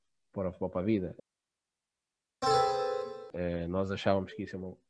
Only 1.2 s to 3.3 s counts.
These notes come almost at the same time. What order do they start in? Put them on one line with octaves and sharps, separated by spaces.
C4 A4 G#4 B4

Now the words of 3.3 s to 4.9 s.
Uh, nós achávamos que isso é uma...